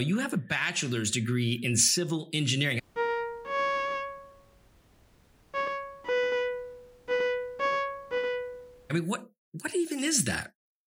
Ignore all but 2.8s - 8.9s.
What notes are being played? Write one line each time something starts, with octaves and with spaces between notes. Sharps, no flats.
A#4
C#5
C#5
B4
B4
C#5
B4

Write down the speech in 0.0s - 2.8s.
You have a bachelor's degree in civil engineering.